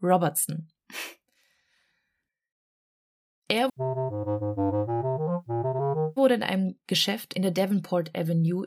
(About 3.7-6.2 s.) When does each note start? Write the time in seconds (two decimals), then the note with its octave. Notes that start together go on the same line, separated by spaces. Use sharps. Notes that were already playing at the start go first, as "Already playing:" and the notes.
3.79 C3
3.94 C3
4.10 G#2
4.25 G#2
4.40 G#2
4.56 G2
4.71 G#2
4.87 A#2
5.02 C3
5.17 D#3
5.28 F3
5.48 A#2
5.63 C3
5.74 C3
5.79 C#3
5.94 D#3